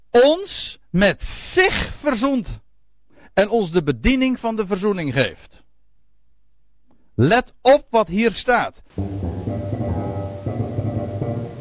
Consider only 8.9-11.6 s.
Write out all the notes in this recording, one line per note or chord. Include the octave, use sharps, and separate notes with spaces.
G2
E2
G2
G#2
G2
E2
G2
G#2
G2
G#2
G2
G2
A#2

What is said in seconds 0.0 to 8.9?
ons met zich verzoent en ons de bediening van de verzoening geeft. Let op wat hier staat.